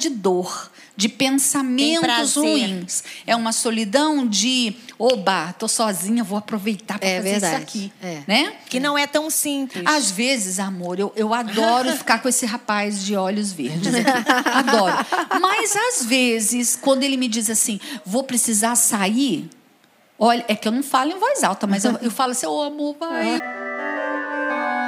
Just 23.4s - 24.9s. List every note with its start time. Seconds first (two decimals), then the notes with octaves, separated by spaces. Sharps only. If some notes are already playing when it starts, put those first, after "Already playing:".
Already playing: B3 D5 E5
23.54 G4
23.78 D4 C#5 D#5
23.96 C5 D5
24.02 D4
24.13 B4 C#5
24.25 D4
24.31 C5 D5
24.49 B3 F#5 G#5